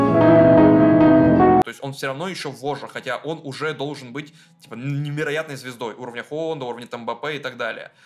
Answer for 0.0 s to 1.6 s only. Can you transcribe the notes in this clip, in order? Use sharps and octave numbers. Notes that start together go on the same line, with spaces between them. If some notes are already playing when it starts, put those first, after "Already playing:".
Already playing: A#1 G#3 C#4
E3
E4
D#4
E3 E4
E4
C3
G#3 D#4
G#3
E4
E3
D#4
C3
F1
F#4